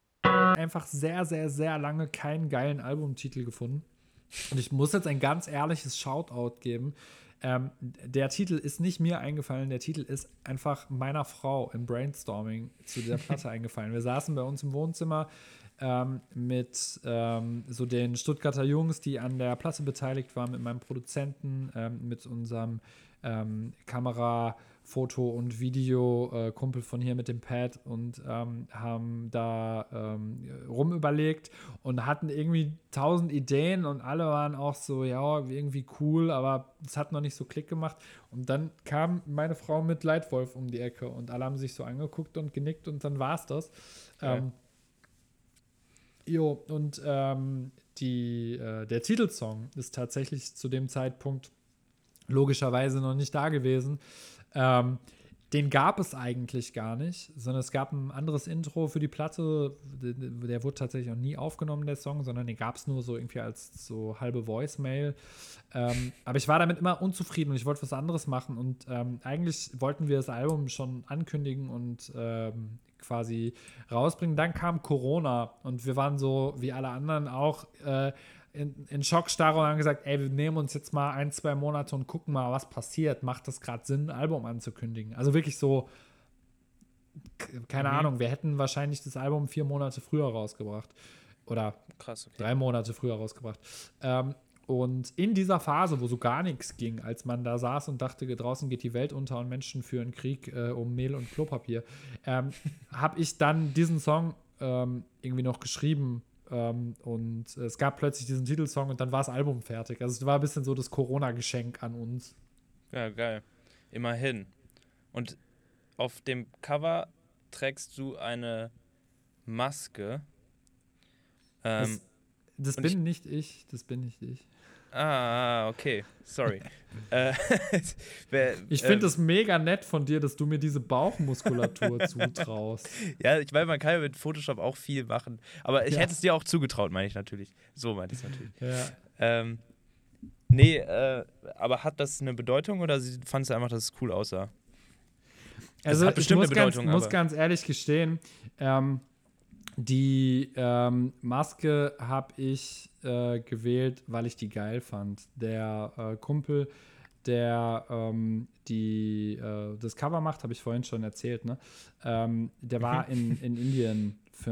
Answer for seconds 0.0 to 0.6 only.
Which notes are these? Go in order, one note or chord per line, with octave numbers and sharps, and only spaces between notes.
F#3 B4